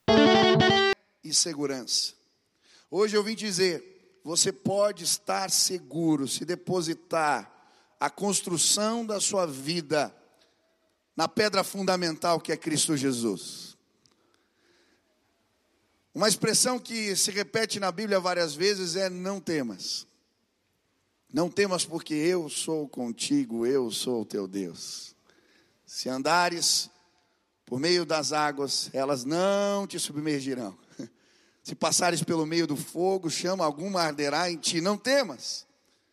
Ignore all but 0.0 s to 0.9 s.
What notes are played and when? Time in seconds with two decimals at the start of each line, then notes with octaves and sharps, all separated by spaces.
0.09 A3 G#4
0.17 D4
0.27 F#4
0.35 G4
0.43 F#4
0.61 F#4
0.70 G4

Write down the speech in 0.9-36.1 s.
e segurança. Hoje eu vim dizer, você pode estar seguro se depositar a construção da sua vida na pedra fundamental que é Cristo Jesus. Uma expressão que se repete na Bíblia várias vezes é: não temas. Não temas, porque eu sou contigo, eu sou o teu Deus. Se andares por meio das águas, elas não te submergirão. Se passares pelo meio do fogo, chama alguma arderá em ti, não temas.